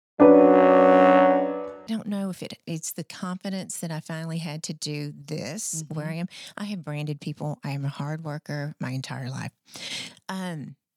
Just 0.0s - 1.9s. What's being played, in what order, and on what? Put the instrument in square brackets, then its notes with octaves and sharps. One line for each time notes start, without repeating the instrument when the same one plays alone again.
[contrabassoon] F#2 [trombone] F#3 [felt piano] D4 B4